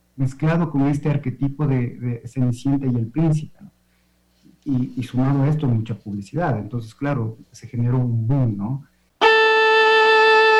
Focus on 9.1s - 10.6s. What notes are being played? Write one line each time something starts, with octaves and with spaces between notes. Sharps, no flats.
A4